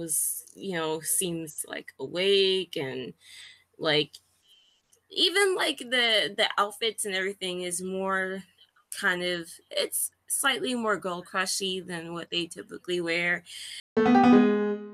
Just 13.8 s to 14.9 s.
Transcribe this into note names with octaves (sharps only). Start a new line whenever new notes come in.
A3
B3
G4
B3
G#3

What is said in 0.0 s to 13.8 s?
was, you know, seems like awake and like even like the the outfits and everything is more kind of it's slightly more girl crushy than what they typically wear.